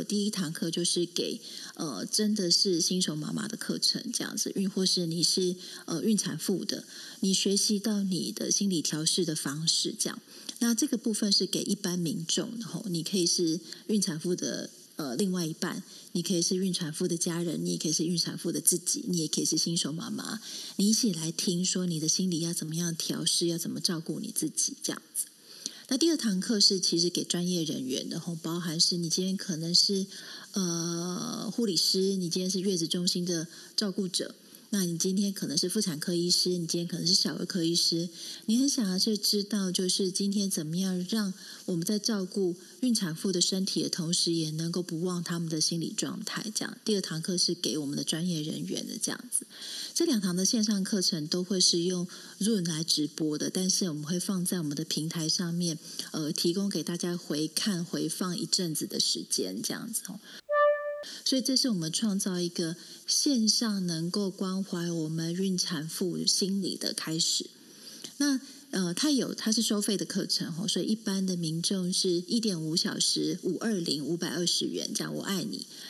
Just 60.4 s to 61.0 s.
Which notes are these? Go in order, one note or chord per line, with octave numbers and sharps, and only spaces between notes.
D5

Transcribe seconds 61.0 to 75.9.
所以，这是我们创造一个线上能够关怀我们。孕产妇心理的开始，那呃，它有它是收费的课程哦，所以一般的民众是一点五小时五二零五百二十元，这样我爱你。